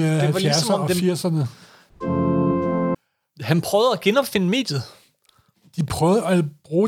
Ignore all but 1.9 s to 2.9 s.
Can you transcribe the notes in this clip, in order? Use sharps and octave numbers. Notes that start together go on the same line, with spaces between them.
F#2 C#3 F3 A3 C5
F3 A3 C4